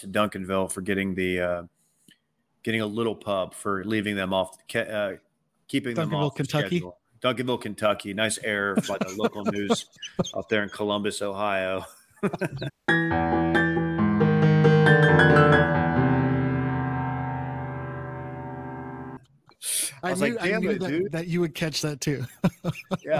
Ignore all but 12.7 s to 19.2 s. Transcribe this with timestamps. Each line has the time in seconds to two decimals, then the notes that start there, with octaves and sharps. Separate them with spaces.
12.88 E3 G#6 A#6
13.11 E2
13.32 E3
13.55 E3 G6 A6
13.76 E3
13.98 G#2
14.20 D#3
14.42 D#3
14.64 D#3
14.86 D3 G6 A6
15.03 G6 A6
15.08 F2
15.19 F#6 G#6
15.30 D3
15.36 E6 F#6
15.52 E2 F#6 G#6
15.75 E2
15.96 C3